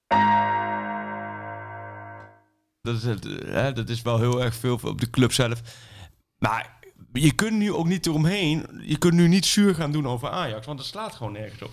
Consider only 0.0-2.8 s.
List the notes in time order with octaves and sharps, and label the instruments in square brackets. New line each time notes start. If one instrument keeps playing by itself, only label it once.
[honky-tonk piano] G#1 A#5 A#6